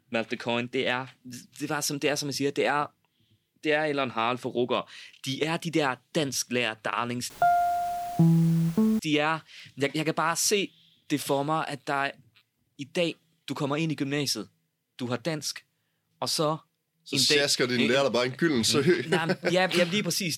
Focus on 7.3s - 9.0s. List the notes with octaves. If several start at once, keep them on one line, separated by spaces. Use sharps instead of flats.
F5
E3
A3